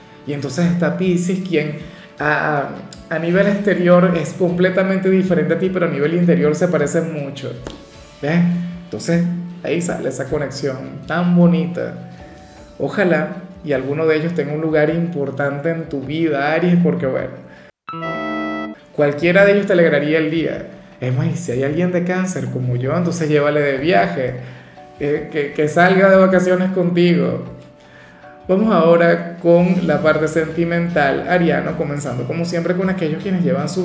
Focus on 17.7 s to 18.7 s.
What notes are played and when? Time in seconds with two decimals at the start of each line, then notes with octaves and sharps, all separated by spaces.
17.89 E3 E6
18.01 D#2 E5
18.14 A3 D#4